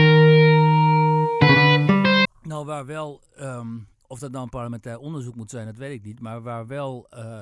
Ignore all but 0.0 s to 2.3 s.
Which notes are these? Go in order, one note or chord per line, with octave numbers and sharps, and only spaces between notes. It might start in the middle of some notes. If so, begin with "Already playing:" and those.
Already playing: D#3 A#4
D3 B4
C#3
D3
G3
C5